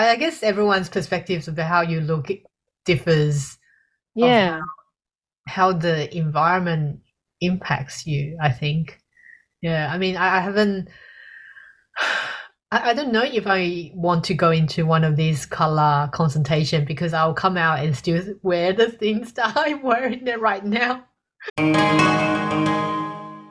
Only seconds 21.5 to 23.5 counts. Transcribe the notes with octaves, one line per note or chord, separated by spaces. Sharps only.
D#3
G#3 G#4
D#3
F#4
G#3
D#3
G#3
D#3
G#3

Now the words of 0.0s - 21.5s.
I, I guess everyone's perspectives about how you look differs. yeah How the environment impacts you. I think. Yeah. I mean, I, I haven't. I, I don't know if I want to go into one of these color consultation because I'll come out and still wear the things that I'm wearing right now.